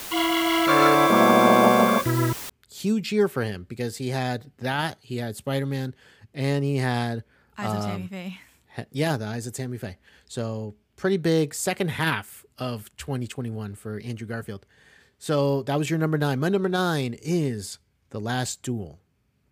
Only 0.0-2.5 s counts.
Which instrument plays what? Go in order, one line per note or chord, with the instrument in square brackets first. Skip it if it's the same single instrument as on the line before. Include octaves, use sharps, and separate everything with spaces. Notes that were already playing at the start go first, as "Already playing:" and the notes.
[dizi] E4 [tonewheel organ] F5 B5 C#6
[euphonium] D3 [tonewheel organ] A4 F6 [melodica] C5 C#5 D6
[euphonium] B2 [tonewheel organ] G3 A3 A#3
[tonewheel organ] B2 E4